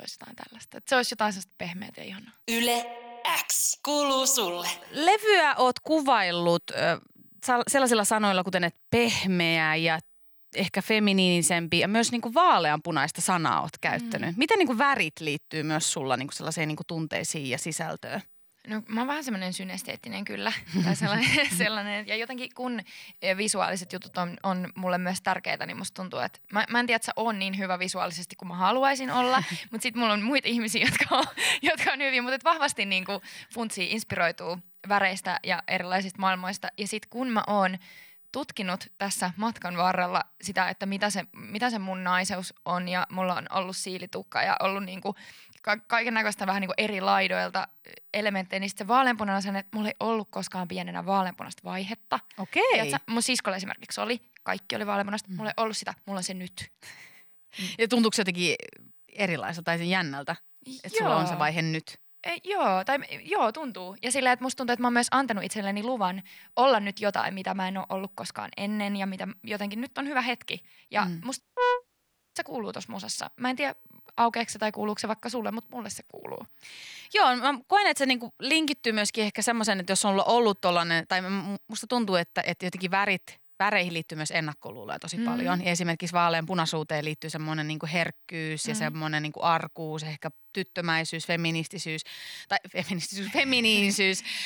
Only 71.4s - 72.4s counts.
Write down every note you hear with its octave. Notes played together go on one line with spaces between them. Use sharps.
B4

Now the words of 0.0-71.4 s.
se olisi jotain tällaista. Että se olisi jotain sellaista pehmeää ja ihanaa. Yle X kuuluu sulle. Levyä oot kuvaillut sellaisilla sanoilla, kuten että pehmeä ja ehkä feminiinisempi ja myös niin kuin vaaleanpunaista sanaa oot käyttänyt. Mm. Miten niin kuin värit liittyy myös sulla niin kuin sellaiseen niin kuin tunteisiin ja sisältöön? No mä oon vähän semmoinen synesteettinen kyllä. Tai sellainen, sellainen, ja jotenkin kun visuaaliset jutut on, on mulle myös tärkeitä, niin musta tuntuu, että mä, mä en tiedä, että se on niin hyvä visuaalisesti kuin mä haluaisin olla, mutta sitten mulla on muita ihmisiä, jotka on, jotka on hyviä, mutta vahvasti niin kuin funtsii, inspiroituu väreistä ja erilaisista maailmoista. Ja sitten kun mä oon tutkinut tässä matkan varrella sitä, että mitä se, mitä se mun naiseus on ja mulla on ollut siilitukka ja ollut niinku ka- kaiken näköistä vähän niinku eri laidoilta elementtejä, niin sitten se vaaleanpunainen että mulla ei ollut koskaan pienenä vaaleanpunaista vaihetta. Okei. Tiedätkö, mun siskolla esimerkiksi oli, kaikki oli vaaleanpunaista, mm. mulla ei ollut sitä, mulla on se nyt. Ja tuntuuko se jotenkin erilaiselta tai sen jännältä, että sulla on se vaihe nyt? Ei, joo, tai joo, tuntuu. Ja sillä, että musta tuntuu, että mä oon myös antanut itselleni luvan olla nyt jotain, mitä mä en ole ollut koskaan ennen ja mitä jotenkin nyt on hyvä hetki. Ja mm. musta